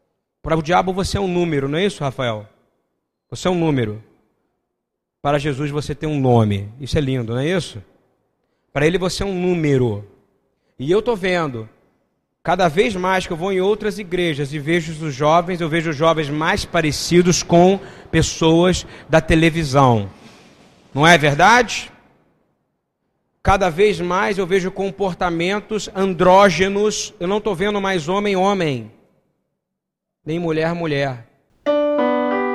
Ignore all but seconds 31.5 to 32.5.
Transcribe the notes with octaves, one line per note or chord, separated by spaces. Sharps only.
D4
B3
G4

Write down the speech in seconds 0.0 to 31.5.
Para o diabo você é um número, não é isso, Rafael? Você é um número. Para Jesus você tem um nome. Isso é lindo, não é isso? Para ele você é um número. E eu estou vendo, cada vez mais que eu vou em outras igrejas e vejo os jovens, eu vejo os jovens mais parecidos com pessoas da televisão. Não é verdade? Cada vez mais eu vejo comportamentos andrógenos. Eu não estou vendo mais homem-homem nem mulher, mulher.